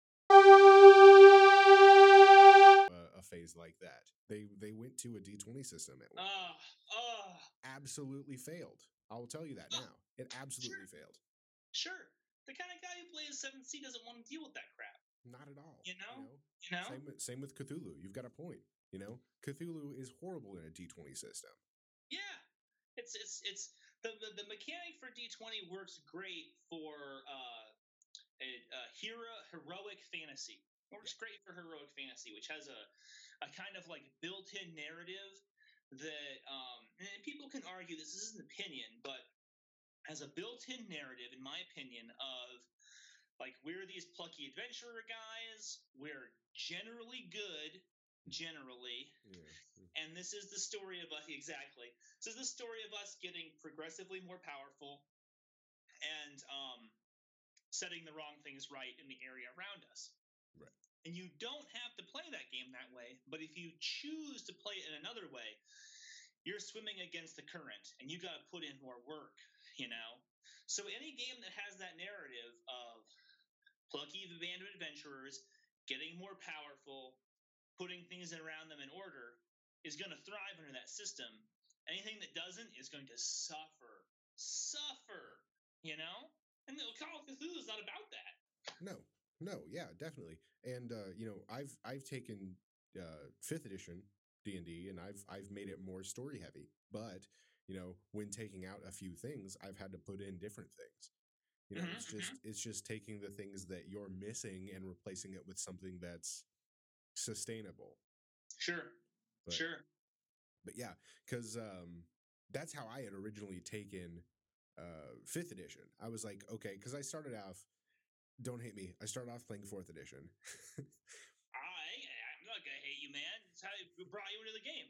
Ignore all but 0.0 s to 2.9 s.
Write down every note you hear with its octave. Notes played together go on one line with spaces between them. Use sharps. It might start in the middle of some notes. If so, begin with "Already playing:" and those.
G4 G5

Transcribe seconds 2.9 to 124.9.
mm. a, a phase like that. They they went to a D twenty system. At one. Oh, oh, absolutely failed. I will tell you that ah, now. It absolutely failed. sure. The kind of guy who plays Seventh Sea doesn't want to deal with that crap. Not at all. You know? You know? Same with, same with Cthulhu. You've got a point. You know, Cthulhu is horrible in a D twenty system. Yeah, it's it's it's the the, the mechanic for D twenty works great for uh, a, a hero heroic fantasy. Works great for heroic fantasy, which has a a kind of like built-in narrative that um, and people can argue this is an opinion, but as a built-in narrative, in my opinion, of like we're these plucky adventurer guys, we're generally good, generally, Yeah. and this is the story of us exactly. This is the story of us getting progressively more powerful and um, setting the wrong things right in the area around us. Right. And you don't have to play that game that way, but if you choose to play it in another way, you're swimming against the current and you got to put in more work, you know? So any game that has that narrative of plucky the band of adventurers getting more powerful, putting things around them in order is going to thrive under that system. Anything that doesn't is going to suffer. Suffer, you know? And the Call of Cthulhu is not about that. No, no, yeah, definitely. And uh, you know, I've I've taken uh, fifth edition D and D, and I've I've made it more story heavy. But you know, when taking out a few things, I've had to put in different things. You know, Mhm, it's just it's just taking the things that you're missing and replacing it with something that's sustainable. Sure. But, sure. But yeah, because um, that's how I had originally taken uh, fifth edition. I was like, okay, because I started off. Don't hate me. I started off playing fourth edition. I, I'm not going to hate you, man. It's how it brought you into the game,